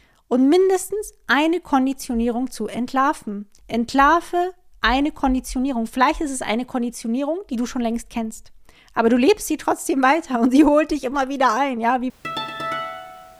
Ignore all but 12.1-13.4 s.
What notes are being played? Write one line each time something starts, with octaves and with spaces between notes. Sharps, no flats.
E5
A5
E5
E5
F#5